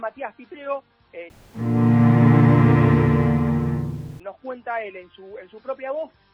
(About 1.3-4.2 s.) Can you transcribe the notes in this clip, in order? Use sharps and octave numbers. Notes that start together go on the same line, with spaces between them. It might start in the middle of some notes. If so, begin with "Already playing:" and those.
E2 A#2 D3